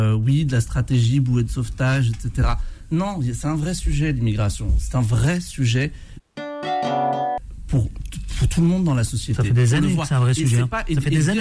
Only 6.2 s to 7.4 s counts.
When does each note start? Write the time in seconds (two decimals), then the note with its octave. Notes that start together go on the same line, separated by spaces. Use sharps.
6.37 D4
6.63 F#4 E5 F5
6.82 C#3 B3 D4
7.13 B3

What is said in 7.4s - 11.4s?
pour, pour, tout le monde dans la société. Ça fait des années que c'est un vrai sujet. Hein. ça fait des années.